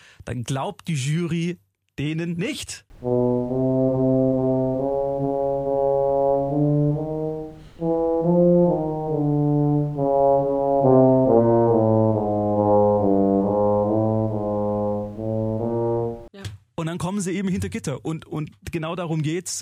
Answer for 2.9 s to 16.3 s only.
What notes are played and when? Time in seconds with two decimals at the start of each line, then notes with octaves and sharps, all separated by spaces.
3.04 B2
3.48 C3
3.91 C3
4.34 C3
4.77 C#3
5.20 C#3
5.65 C#3
6.50 D3
6.94 D#3
7.81 E3
8.24 F3
8.67 D#3
9.11 D3
9.97 C#3
10.41 C#3
10.83 C3
11.27 A#2
11.70 A2
12.14 G#2
12.57 G#2
13.00 G2
13.43 G#2
13.86 A2
14.30 G#2
15.16 A2
15.59 A#2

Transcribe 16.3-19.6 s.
Ja. Und dann kommen sie eben hinter Gitter. Und, und genau darum geht's.